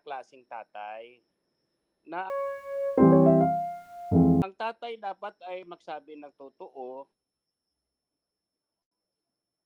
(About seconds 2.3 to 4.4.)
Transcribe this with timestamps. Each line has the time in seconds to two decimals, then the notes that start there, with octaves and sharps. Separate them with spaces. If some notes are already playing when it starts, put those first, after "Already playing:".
Already playing: C#5
2.97 E3 G3 C4 C5
3.12 C#5
3.26 E5
3.41 F5
4.11 F2 E3 G#3 C4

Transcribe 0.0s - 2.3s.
klaseng tatay. Na